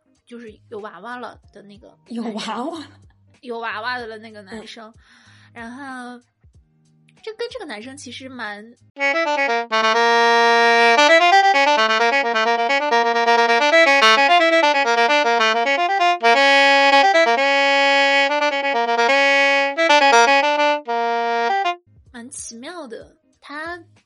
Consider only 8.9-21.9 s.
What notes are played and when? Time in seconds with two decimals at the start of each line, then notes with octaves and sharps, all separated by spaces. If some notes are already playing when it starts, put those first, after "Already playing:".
8.99 C#4
9.14 E4
9.25 D4
9.37 C#4
9.48 A#3
9.72 A3
9.82 A3
9.94 A#3
10.97 D4
11.09 E4
11.20 F4
11.32 G4
11.43 G4
11.54 C#4
11.66 D4
11.77 A3
11.89 A3
12.00 A#3
12.12 C#4
12.23 A#3
12.34 A3
12.45 A#3
12.57 A#3
12.69 C#4
12.80 D4
12.91 A#3
13.03 A#3
13.14 A#3
13.26 A#3
13.37 A#3
13.48 A#3
13.60 D4
13.72 E4
13.86 C#4
14.02 A3
14.17 C#4
14.29 F4
14.40 E4
14.51 E4
14.62 D4
14.74 C#4
14.85 A#3
14.97 A#3
15.08 D4
15.24 A#3
15.40 A3
15.54 A#3
15.66 C#4
15.77 F4
15.88 G4
16.00 F4
16.23 A#3
16.35 C#4
16.92 C#4
17.03 G4
17.14 E4
17.26 A#3
17.37 C#4
18.29 D4
18.41 D4
18.51 C#4
18.63 C#4
18.74 A#3
18.87 A#3
18.97 A#3
19.08 C#4
19.78 E4
19.89 D4
20.01 C#4
20.12 A#3
20.27 C#4
20.42 D4
20.58 D4
20.88 A#3
21.49 G4
21.65 F4